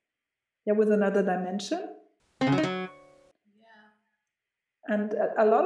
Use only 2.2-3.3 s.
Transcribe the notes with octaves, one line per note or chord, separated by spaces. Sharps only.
C4
C#3
F#3
D#4
F#3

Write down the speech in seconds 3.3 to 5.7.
Yeah. And a, a lot